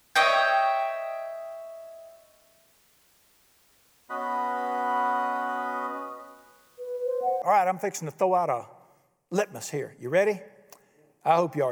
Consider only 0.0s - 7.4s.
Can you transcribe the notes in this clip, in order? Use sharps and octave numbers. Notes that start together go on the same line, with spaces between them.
C#5 D#5 E5 G5
B3 C#4 F#4 B4 D#5 B5
B4
C5
F#5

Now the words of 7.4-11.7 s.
All right, I'm fixing to throw out a litmus here. You ready? I hope you are.